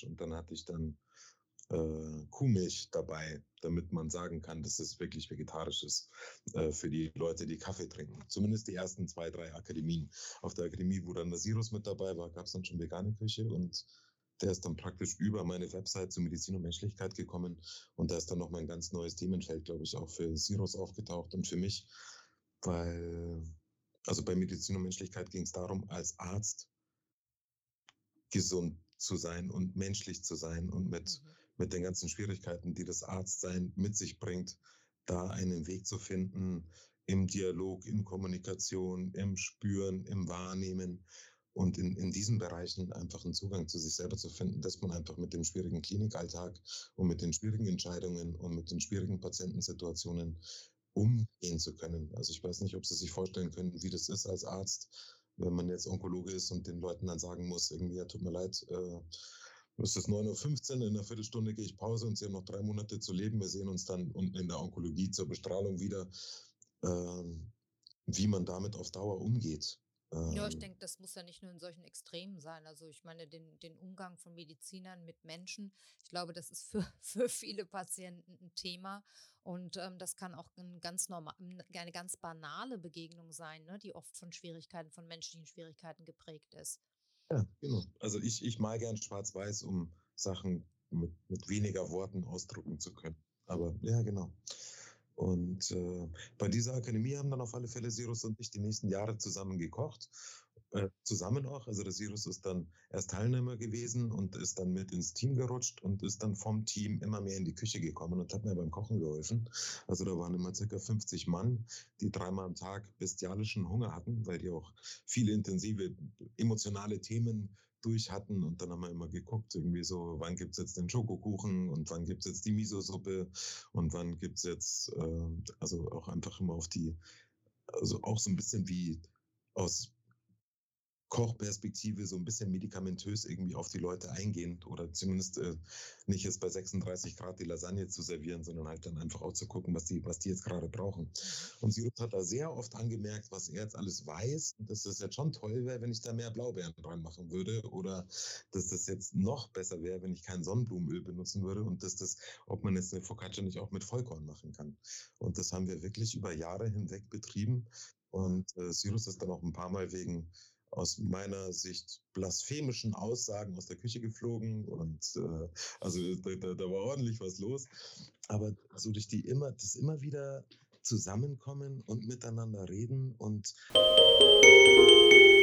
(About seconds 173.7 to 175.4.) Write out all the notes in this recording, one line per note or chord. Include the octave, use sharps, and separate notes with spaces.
C5 D#5 G7
A#4 C#5 G7
G#4 C5 G7
G4 A#4 C#7
G4 G7
F4 G#4
G7
G4 C#7